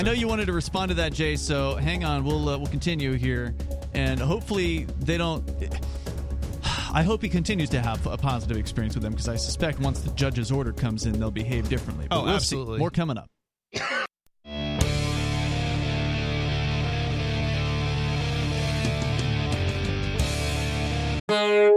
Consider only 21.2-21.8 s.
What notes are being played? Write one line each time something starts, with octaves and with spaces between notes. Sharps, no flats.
G#3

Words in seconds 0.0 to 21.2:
I know you wanted to respond to that, Jay. So hang on, we'll uh, we'll continue here, and hopefully they don't. I hope he continues to have a positive experience with them because I suspect once the judge's order comes in, they'll behave differently. But Oh, we'll see. absolutely. More coming up.